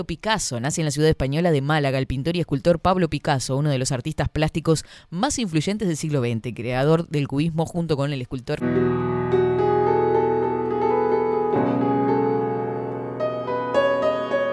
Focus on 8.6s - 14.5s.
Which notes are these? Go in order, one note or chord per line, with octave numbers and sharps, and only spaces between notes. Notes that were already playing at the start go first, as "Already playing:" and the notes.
Already playing: E2 B2 F#3 F#4
F#4
F#4
G#4
A4
A4
A4
G#4
A4
B4
A4
G#4
C#2 B2 F#3 C#4 F#4
G#4
A4
D#5
B4
C#5
D#5
C#5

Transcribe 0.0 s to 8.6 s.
Picasso. Nace en la ciudad española de Málaga el pintor y escultor Pablo Picasso, uno de los artistas plásticos más influyentes del siglo XX, creador del cubismo junto con el escultor